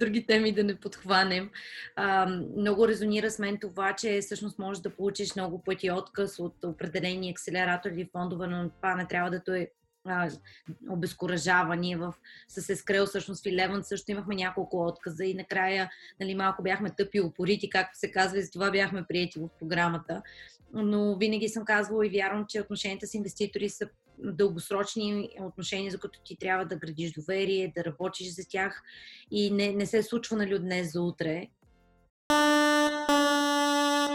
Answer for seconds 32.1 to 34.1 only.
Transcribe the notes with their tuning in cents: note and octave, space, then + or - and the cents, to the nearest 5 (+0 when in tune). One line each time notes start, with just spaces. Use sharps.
D4 +20
D4 -30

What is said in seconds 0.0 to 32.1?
други теми да не подхванем. А, много резонира с мен това, че всъщност можеш да получиш много пъти отказ от определени акселератори или фондове, но това не трябва да е обезкуражава. Ние в, с Ескрел, всъщност в Eleven също имахме няколко отказа и накрая нали, малко бяхме тъпи упорити, както се казва, и за това бяхме прияти в програмата. Но винаги съм казвала и вярвам, че отношенията с инвеститори са дългосрочни отношения, за които ти трябва да градиш доверие, да работиш за тях и не, не се случва нали, от днес за утре.